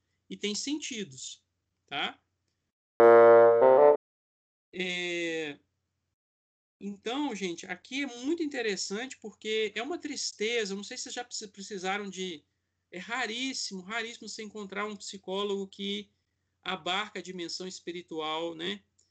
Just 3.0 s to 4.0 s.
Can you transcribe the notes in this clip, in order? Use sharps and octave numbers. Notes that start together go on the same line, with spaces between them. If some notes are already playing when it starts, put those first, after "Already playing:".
Already playing: A#2
C3
D3